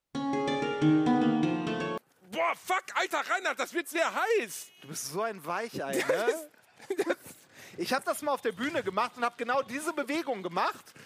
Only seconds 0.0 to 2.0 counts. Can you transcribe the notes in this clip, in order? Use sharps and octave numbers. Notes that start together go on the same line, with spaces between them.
C#4
G#4
D5
A#4
D#3
B3
A#3
F3
A3
C#5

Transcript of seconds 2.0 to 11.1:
Boah, fuck, Alter, Reinhard, das wird sehr heiß. Du bist so ein Weichei, ne? Ich habe das mal auf der Bühne gemacht und habe genau diese Bewegung gemacht.